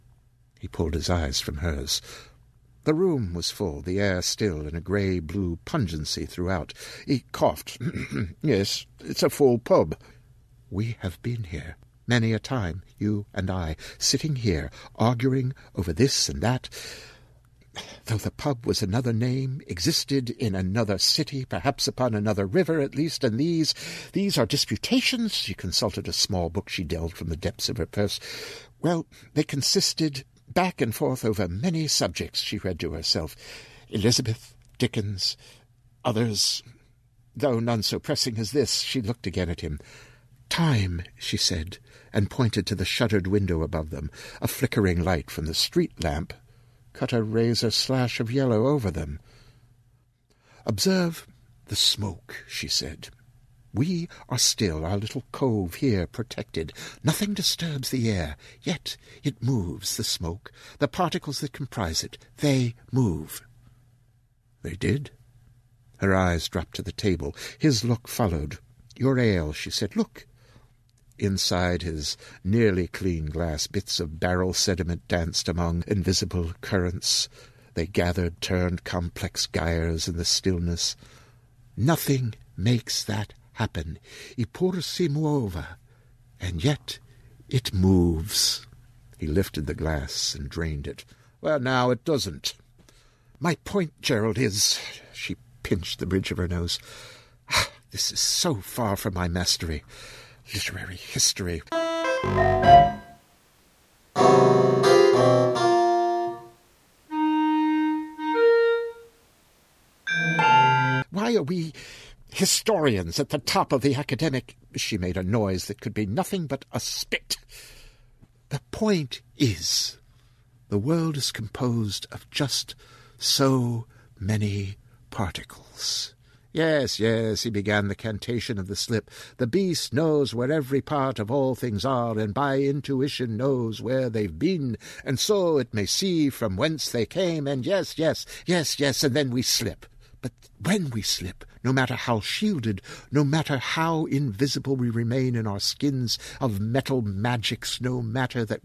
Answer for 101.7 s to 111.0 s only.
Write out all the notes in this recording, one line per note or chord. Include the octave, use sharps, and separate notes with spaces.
E4
C5
G1 F#4
F#4 E5 F#5
G#1 C#2 C#5 F5 B5
G#2 C3 D#3 F#3 B3 E4
F4 G4 G#4 B4 C5 F5
B2 E3 C4
A#3 F4
D#4
D#4
A#4
D#3 E3 A#3 G6 G#6 D7
C3 A5 B5 F6 C7 F7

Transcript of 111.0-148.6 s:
Why are we historians at the top of the academic? She made a noise that could be nothing but a spit. The point is, the world is composed of just so many particles. Yes, yes, he began the cantation of the slip. The beast knows where every part of all things are, and by intuition knows where they've been, and so it may see from whence they came, and yes, yes, yes, yes, and then we slip. But when we slip, no matter how shielded, no matter how invisible we remain in our skins of metal magics, no matter that